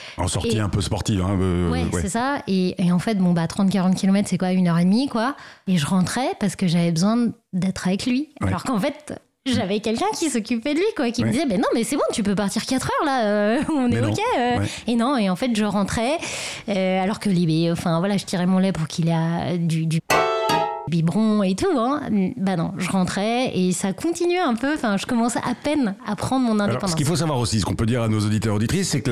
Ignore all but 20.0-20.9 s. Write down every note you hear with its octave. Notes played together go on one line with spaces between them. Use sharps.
F#4 G4 A4 C5 E5
G#4 A#5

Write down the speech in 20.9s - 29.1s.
biberon et tout, hein. Bah non, je rentrais et ça continuait un peu. Enfin, je commençais à peine à prendre mon Alors, indépendance. ce qu'il faut savoir aussi, ce qu'on peut dire à nos auditeurs auditrices, c'est que